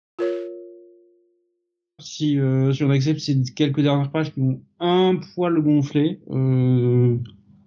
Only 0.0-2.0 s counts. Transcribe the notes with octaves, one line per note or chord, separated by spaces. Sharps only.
F4 A#4 C#5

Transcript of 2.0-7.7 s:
Si, euh, si on accepte ces quelques dernières pages qui ont un poil gonflé, euh,